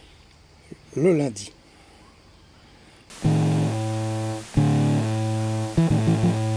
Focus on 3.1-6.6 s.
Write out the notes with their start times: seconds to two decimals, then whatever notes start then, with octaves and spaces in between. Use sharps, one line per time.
3.24 A2 D#3
4.57 A2 D3
5.78 E3
5.90 A2 D#3
6.07 E3
6.23 F3